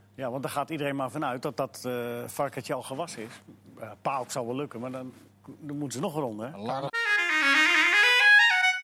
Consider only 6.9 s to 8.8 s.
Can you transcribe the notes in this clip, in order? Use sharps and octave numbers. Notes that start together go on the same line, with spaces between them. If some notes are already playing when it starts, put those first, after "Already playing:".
A#4
G#4
F4
D#4
C#4
D#4
F4
D#4
F4
G#4
B4
G#5
A#5
F#5
F#5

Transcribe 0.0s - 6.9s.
Ja, want daar gaat iedereen maar vanuit dat dat eh varkentje al gewassen is. Ja, Paalt zou wel lukken, maar dan, dan moeten ze nog een ronde.